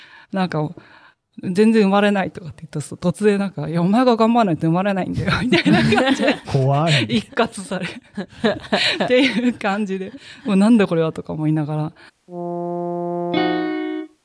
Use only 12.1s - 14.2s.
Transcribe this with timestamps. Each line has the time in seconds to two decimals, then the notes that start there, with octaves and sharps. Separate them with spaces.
12.31 F3
13.34 D#4 F#4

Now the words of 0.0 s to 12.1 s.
なんか、全然生まれないとかって言ったら、突然なんか、いや、お前が頑張らないと生まれないんだよ、 みたいな感じで、怖い。一括され、っていう感じで、もうなんだこれはとか思いながら、